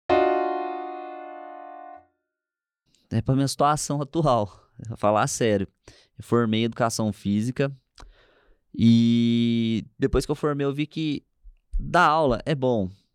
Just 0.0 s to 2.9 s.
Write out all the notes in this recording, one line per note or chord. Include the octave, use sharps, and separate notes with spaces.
D4 F4 F#4 D#5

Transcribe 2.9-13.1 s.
é pra minha situação atual. Falar sério. Eu formei educação física e depois que eu formei eu vi que dar aula é bom,